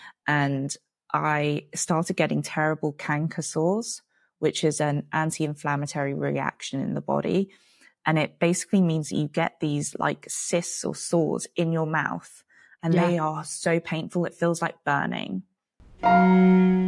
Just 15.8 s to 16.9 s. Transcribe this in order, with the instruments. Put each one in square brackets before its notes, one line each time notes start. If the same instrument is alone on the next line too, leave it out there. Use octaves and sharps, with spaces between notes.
[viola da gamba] F#3 [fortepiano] F5 A#5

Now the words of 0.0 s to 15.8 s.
And I started getting terrible canker sores, which is an anti-inflammatory reaction in the body. And it basically means that you get these like cysts or sores in your mouth and yeah. they are so painful. It feels like burning